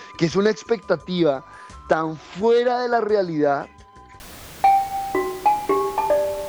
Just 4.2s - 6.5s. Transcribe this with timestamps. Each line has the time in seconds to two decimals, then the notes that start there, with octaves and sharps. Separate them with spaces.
4.64 G5
5.15 F#4
5.46 G#5
5.69 G4
5.98 A5
6.10 D5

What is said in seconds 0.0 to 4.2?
Que es una expectativa tan fuera de la realidad,